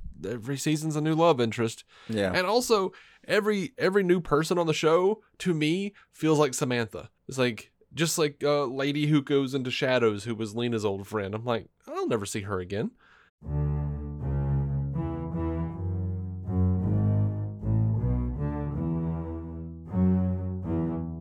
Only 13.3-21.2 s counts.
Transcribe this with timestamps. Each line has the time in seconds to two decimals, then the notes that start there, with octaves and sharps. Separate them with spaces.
13.43 D2 D3
14.19 C#2 C#3
14.95 E2 E3
15.33 E2 E3
15.72 F#2
16.47 F#2
16.84 G#1 G#2
17.60 A1 A2
17.98 B1 B2
18.36 D2 D3
18.73 E2 E3
19.87 F#2 F#3
20.63 E2 E3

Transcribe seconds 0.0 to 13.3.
every season's a new love interest. Yeah. And also every every new person on the show to me feels like Samantha. It's like just like a lady who goes into shadows who was Lena's old friend. I'm like, I'll never see her again.